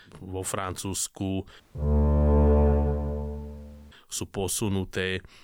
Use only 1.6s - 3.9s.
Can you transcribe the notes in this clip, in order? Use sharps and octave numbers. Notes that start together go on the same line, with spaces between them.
D2 D3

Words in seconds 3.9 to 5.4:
sú posunuté